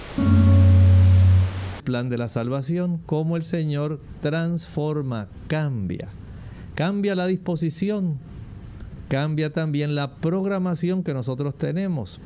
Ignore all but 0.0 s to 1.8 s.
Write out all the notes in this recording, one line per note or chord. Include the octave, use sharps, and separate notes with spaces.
F#2 A3 C#4